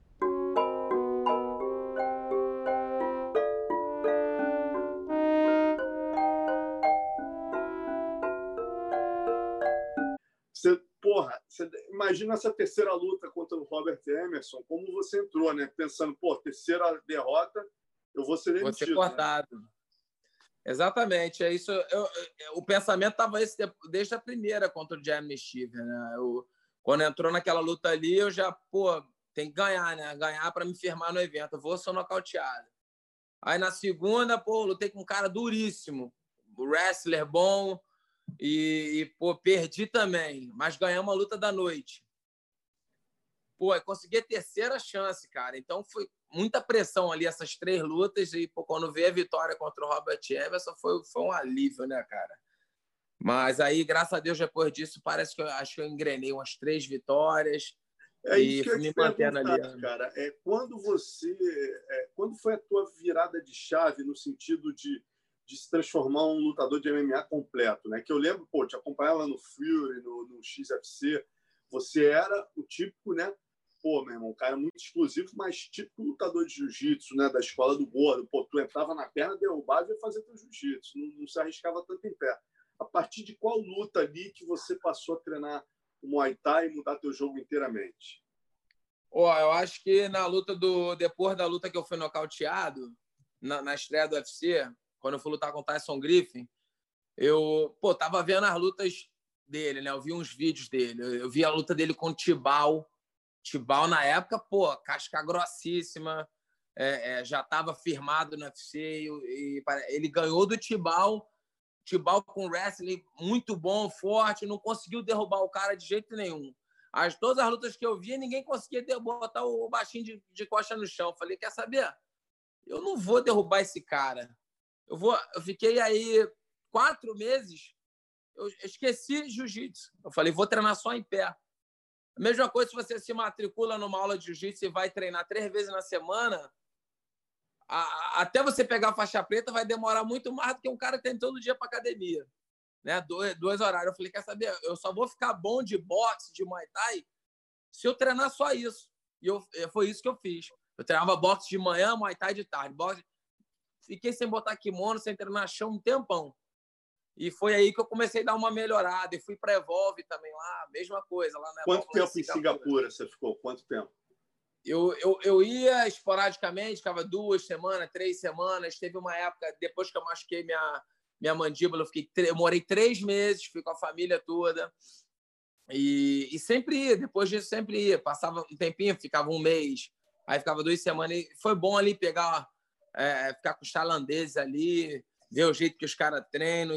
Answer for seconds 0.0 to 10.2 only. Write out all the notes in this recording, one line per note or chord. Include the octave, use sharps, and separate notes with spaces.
C#4 F#4
C4 A#4 D#5 G#5 B5
B3 F#4
A#4 D#5 G#5 B5
C4 G4
C5 D#5 G5
G4
C5 D#5 G5
F4
A4 D5 F5
D4 F4
A4 D5 F5
C#4
F#4 B4
C#4 D#4
F#4 B4
D#4 C5
D#5 G5
C5
D#5 G5
C#4 E4
F#4 B4 E5 A5
C#4
F#4 B4 E5 A5
F4 A#4
D5 F#5
A#4
D5 F#5
C#4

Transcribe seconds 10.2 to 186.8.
Você, porra, você imagina essa terceira luta contra o Robert Emerson, como você entrou, né? Pensando, pô, terceira derrota, eu vou ser demitido. Vou ser né? cortado. Né? Exatamente, é isso. Eu, eu, o pensamento estava esse desde a primeira contra o Jeremy Steven, né? Eu, quando entrou naquela luta ali, eu já, pô, tem que ganhar, né? Ganhar para me firmar no evento. Eu vou ser nocauteado. Aí na segunda, pô, lutei com um cara duríssimo, wrestler bom, e, e pô, perdi também, mas ganhamos a luta da noite. Pô, eu consegui a terceira chance, cara. Então foi muita pressão ali essas três lutas e pô, quando veio a vitória contra o Robert Emerson foi, foi um alívio, né, cara? Mas aí, graças a Deus, depois disso, parece que eu acho que eu engrenei umas três vitórias. É isso que eu me mantendo ali. Né? Cara, é quando você, é, quando foi a tua virada de chave no sentido de, de se transformar um lutador de MMA completo, né? Que eu lembro, pô, te acompanhava no Fury, no, no XFC, você era o típico, né? Pô, meu irmão, um cara muito exclusivo, mas típico lutador de jiu-jitsu, né? Da escola do gordo. Pô, tu entrava na perna, derrubava e ia fazer teu jiu-jitsu. Não, não se arriscava tanto em pé. A partir de qual luta ali que você passou a treinar o Muay Thai e mudar teu jogo inteiramente? Ó, oh, eu acho que na luta do depois da luta que eu fui nocauteado na, na estreia do UFC, quando eu fui lutar com o Tyson Griffin, eu, pô, tava vendo as lutas dele, né? Eu vi uns vídeos dele. Eu, eu vi a luta dele com o Tibal. Tibal na época, pô, casca grossíssima, é, é, já estava firmado no UFC e, e, ele ganhou do Tibal. Tibal com wrestling muito bom, forte, não conseguiu derrubar o cara de jeito nenhum. As, todas as lutas que eu via, ninguém conseguia botar o baixinho de, de costa no chão. Falei, quer saber? Eu não vou derrubar esse cara. Eu vou. Eu fiquei aí quatro meses. Eu esqueci jiu-jitsu. Eu falei, vou treinar só em pé. A mesma coisa se você se matricula numa aula de jiu-jitsu e vai treinar três vezes na semana. A, até você pegar a faixa preta vai demorar muito mais do que um cara que tem todo dia para academia né? Dois, dois horários. Eu falei, quer saber? Eu só vou ficar bom de boxe, de Muay Thai, se eu treinar só isso. E eu, foi isso que eu fiz. Eu treinava boxe de manhã, Muay Thai de tarde. Boxe... Fiquei sem botar kimono, sem treinar chão um tempão. E foi aí que eu comecei a dar uma melhorada. E fui para Evolve também lá, mesma coisa. Lá na Quanto tempo em Singapura. Singapura você ficou? Quanto tempo? Eu, eu, eu ia esporadicamente, ficava duas semanas, três semanas. Teve uma época, depois que eu machuquei minha, minha mandíbula. Eu, fiquei, eu morei três meses, fui com a família toda. E, e sempre ia, depois disso sempre ia. Passava um tempinho, ficava um mês, aí ficava duas semanas. E foi bom ali pegar, é, ficar com os tailandeses ali, ver o jeito que os caras treinam.